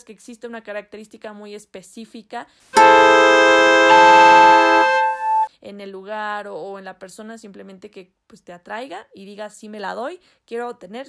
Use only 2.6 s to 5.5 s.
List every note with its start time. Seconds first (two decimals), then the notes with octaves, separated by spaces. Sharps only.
2.77 E4 G#4 A4 C5
3.90 A5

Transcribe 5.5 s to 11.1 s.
en el lugar o, en la persona, simplemente que pues te atraiga y diga sí me la doy, quiero tener